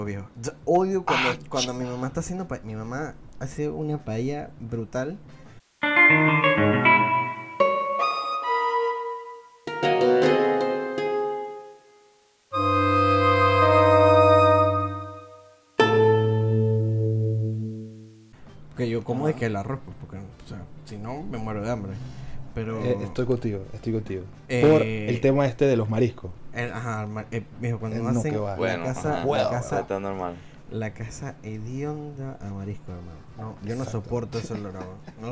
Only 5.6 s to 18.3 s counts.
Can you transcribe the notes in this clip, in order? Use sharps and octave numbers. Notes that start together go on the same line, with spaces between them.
D4
F4
D#3
D3
C#5
G#2
B2
E4
C#5
D#6
A#4 B5
A#4
F#3 A#3 C#5 D#5
B2
C4 G#4 A4 D#5
C5
G#4
G2 E4 C5 D#6
D#4
A2 A4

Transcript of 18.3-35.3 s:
Que yo como de que el arroz, pues, porque, o sea, si no, me muero de hambre. Pero. Eh, estoy contigo, estoy contigo. Eh, Por el tema este de los mariscos. el- ajá, el mar- eh, viejo, cuando Eh, no, hacen que va. la Bueno, casa, ajá. la Bueno, casa, Está normal. La casa hedionda a marisco, hermano. No, yo no Exacto. soporto ese olor, hermano. no